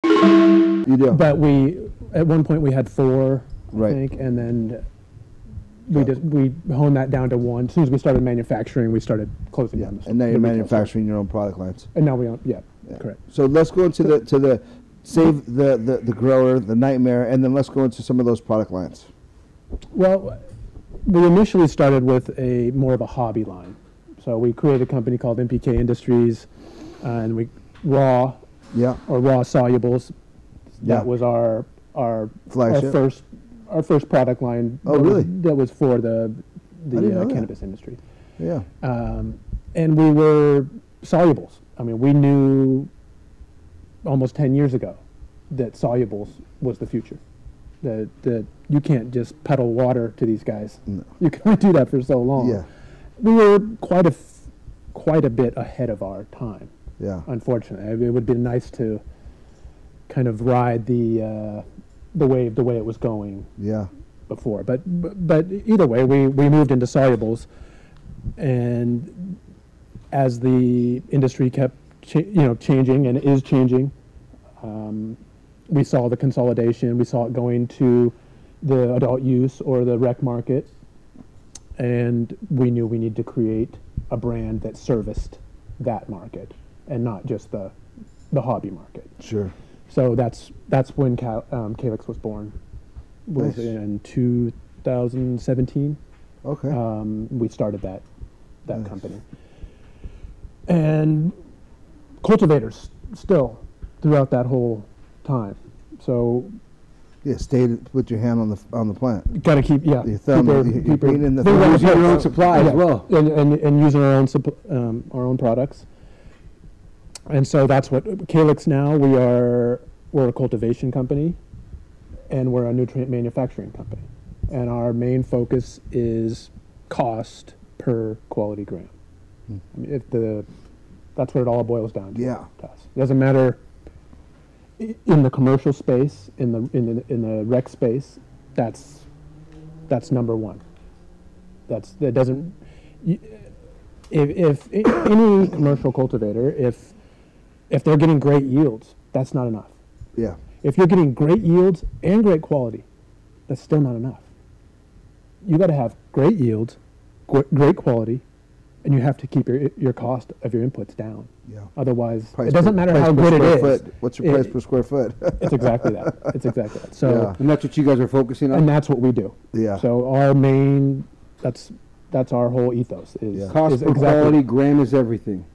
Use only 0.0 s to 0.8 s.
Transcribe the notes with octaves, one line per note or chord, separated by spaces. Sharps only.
E4
G#4
E4
G3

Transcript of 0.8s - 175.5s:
You do? But we, at one point, we had four, Right. I think, and then we just we honed that down to one. As soon as we started manufacturing, we started closing yeah, down. the and now the you're retail manufacturing your own product lines. And now we own. Yeah, correct. So let's go into the to the save the, the the grower, the nightmare, and then let's go into some of those product lines. Well, we initially started with a more of a hobby line. So we created a company called NPK Industries, uh, and we raw Yeah, or raw solubles. Yeah. That was our our Flagship. our first our first product line. Oh, that was- really? that was for the the uh, cannabis industry. yeah, um, and we were solubles. I mean, we knew almost ten years ago that solubles was the future. That that you can't just pedal water to these guys. You can only do that for so long. Yeah. we were quite a f- quite a bit ahead of our time. yeah. Unfortunately, I mean, it would be nice to kind of ride the uh, the wave the way it was going Yeah, before. But but, but either way, we, we moved into solubles, and as the industry kept cha- you know changing and is changing, um, we saw the consolidation. We saw it going to the adult use or the rec market, and we knew we needed to create a brand that serviced that market and not just the the hobby market. sure. So that's that's when Cal, um, Calyx was born. Was Nice. in 2017. Okay. Um, we started that that Nice. company, and cultivators still throughout that whole time. So yeah, stay to put your hand on the on the plant. got to keep yeah. Your thumb, keep our- your- your keep our- green in the They thumb. wanna Using put- your own supply as well. and, and, and using our own supp- um, our own products. And so that's what Calyx now we are we're a cultivation company and we're a nutrient manufacturing company. And our main focus is cost per quality gram. I mean, if the that's what it all boils down to. Yeah. to us. It doesn't matter i- in the commercial space, in the in the in the rec space, that's that's number one. That's that doesn't. If, if any commercial cultivator, if if they're getting great yields, that's not enough. Yeah, If you're getting great yields and great quality, that's still not enough. You got to have great yields, great quality, and you have to keep your your cost of your inputs down. yeah. Otherwise, Price it doesn't per- matter price how per good it square. Foot. What's your price It- per square foot? It's exactly that. It's exactly that. So, Yeah. And that's what you guys are focusing on? and that's what we do. Yeah. So our main, that's that's our whole ethos is, Yeah. Cost is per exactly- quality, gram is everything.